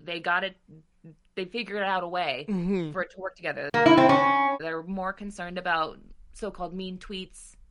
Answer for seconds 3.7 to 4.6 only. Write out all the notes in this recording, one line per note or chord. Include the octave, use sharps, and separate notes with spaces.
A#3
E4
C4
C#4